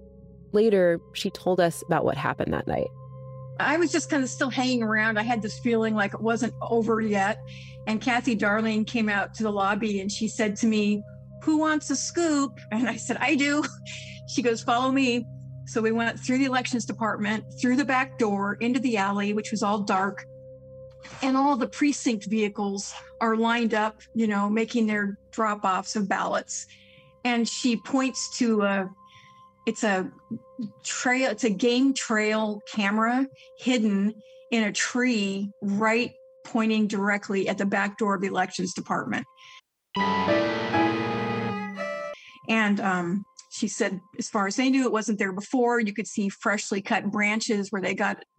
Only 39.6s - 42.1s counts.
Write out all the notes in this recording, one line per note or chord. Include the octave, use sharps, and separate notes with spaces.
F#2 G3 G#4 A4 B5 B6
A#2 A3 E4 D5
E4 G#4 G#5
D5 E5